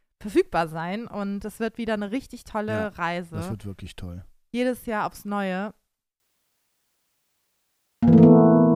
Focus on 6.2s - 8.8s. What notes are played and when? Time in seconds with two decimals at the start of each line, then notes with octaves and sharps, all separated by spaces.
8.03 A#3
8.08 E3
8.13 A3
8.18 E3
8.23 B3